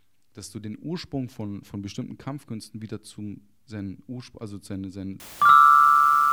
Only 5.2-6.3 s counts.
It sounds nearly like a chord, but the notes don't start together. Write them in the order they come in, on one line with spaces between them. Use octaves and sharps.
D6 F6 E6